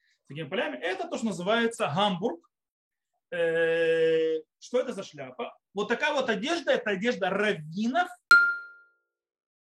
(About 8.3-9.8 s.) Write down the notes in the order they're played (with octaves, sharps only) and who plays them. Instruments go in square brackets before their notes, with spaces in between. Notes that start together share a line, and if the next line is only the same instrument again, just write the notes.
[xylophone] F6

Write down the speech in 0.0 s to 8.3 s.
с такими полями. Это то, что называется Гамбург. Что это за шляпа? Вот такая вот одежда, это одежда раввинов